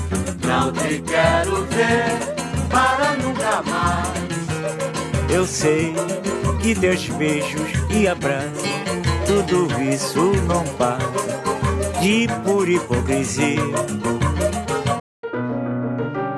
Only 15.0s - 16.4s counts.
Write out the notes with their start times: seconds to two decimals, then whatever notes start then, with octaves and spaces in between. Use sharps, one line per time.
15.23 A#4
15.33 B2 B4
15.49 A#3 C#4
15.66 B2
15.82 A#3 C#4
15.98 D3 A#4
16.14 G3 C#4 G4